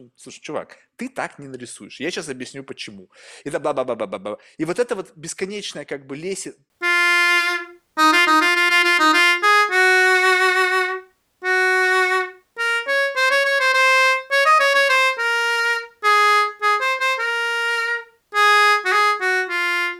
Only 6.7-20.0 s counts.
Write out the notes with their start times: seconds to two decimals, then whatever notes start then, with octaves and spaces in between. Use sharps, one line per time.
6.83 F4
7.98 D#4
8.13 F4
8.27 D#4
8.41 F4
8.56 F4
8.70 F4
8.84 F4
8.99 D#4
9.13 F4
9.43 G#4
9.71 F#4
11.44 F#4
12.58 A#4
12.87 C#5
13.16 C5
13.31 C#5
13.45 C#5
13.60 C5
13.74 C5
14.31 C#5
14.45 D#5
14.60 C#5
14.75 C#5
14.89 C5
15.18 A#4
16.04 G#4
16.62 G#4
16.81 C5
17.01 C5
17.19 A#4
18.35 G#4
18.85 F#4
18.92 G#4
19.21 F#4
19.50 F4